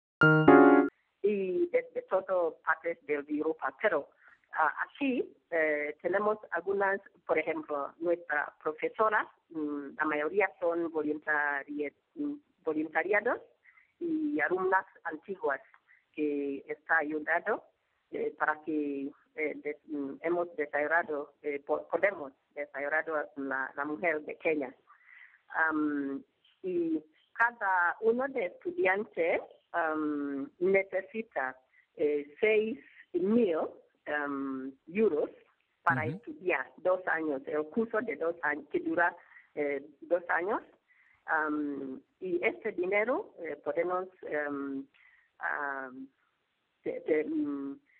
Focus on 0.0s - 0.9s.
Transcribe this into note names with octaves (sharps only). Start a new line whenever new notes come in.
D#3 F6
C#4 D4 F4 F#4 G#4